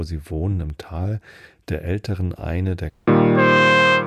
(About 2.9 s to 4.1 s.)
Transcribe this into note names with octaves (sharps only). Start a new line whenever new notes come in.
A#2 D#3 G3
C5